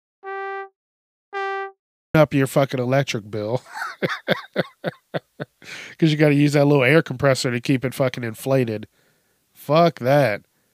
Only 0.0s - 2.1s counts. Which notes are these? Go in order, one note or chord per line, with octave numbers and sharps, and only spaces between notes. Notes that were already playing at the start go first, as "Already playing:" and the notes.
G4
G4